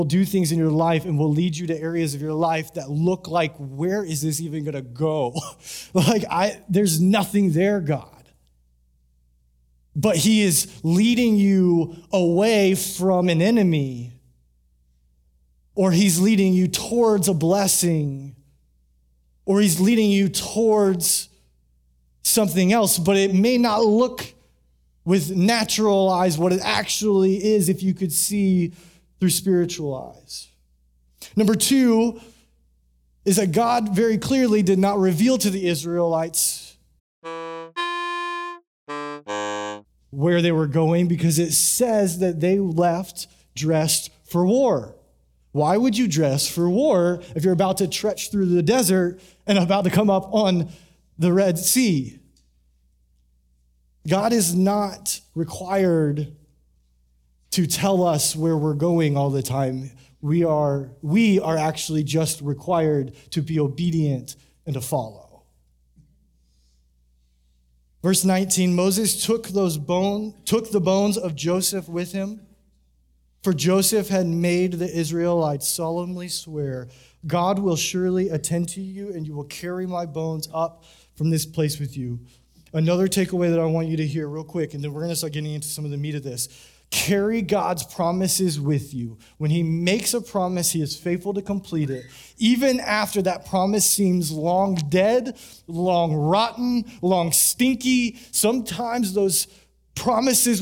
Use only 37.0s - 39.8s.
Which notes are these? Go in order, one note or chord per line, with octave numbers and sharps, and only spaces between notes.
E3
F4
D3
G#2